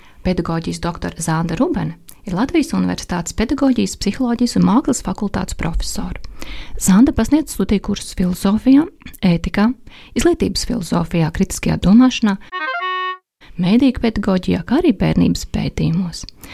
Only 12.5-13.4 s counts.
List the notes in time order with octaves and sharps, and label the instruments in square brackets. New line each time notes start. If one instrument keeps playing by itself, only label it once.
[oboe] F#4
D#4
C5
F5
F#4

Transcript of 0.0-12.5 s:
Pedagoģijas doktora Zanda Rubene ir Latvijas Universitātes pedagoģijas, psiholoģijas un mākslas fakultātes profesora. Zanda pasniedz studiju kursus filozofijā, ētikā, izglītības filozofijā, kritiskajā domāšanā,